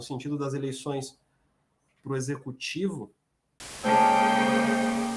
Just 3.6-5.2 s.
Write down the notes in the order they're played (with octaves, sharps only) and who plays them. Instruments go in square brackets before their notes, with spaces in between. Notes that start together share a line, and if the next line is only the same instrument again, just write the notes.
[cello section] C#3 G#3 A#3 [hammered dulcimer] A4 A#4 D5 [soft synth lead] C5 [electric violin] G5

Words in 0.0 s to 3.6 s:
sentido das eleições para o executivo,